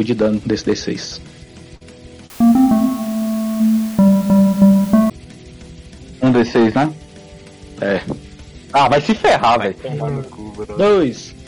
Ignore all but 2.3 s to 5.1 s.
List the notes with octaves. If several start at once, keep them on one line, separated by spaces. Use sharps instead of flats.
A#3
C4
A3
G3
G3
G3
A3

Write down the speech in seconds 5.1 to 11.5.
Um D6, né? É. Ah, vai se ferrar, velho. Dois.